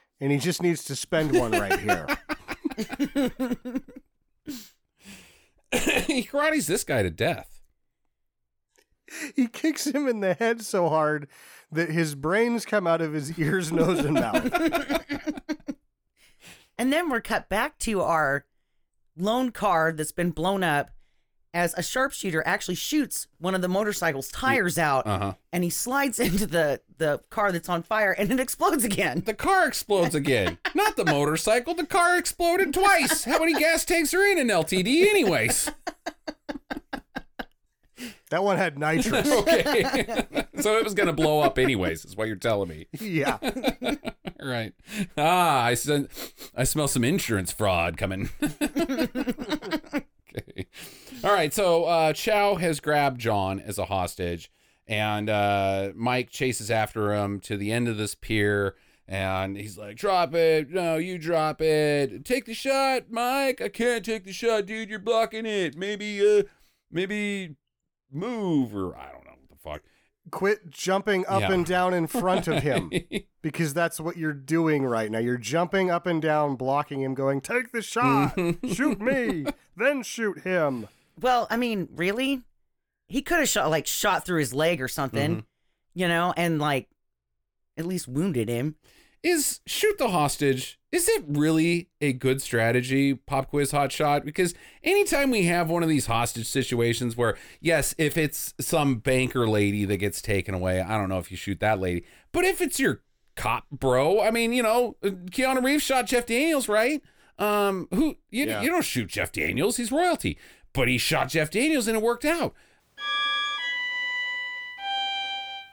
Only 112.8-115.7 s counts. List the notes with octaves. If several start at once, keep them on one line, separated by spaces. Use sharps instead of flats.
D6 G#6
B5
G5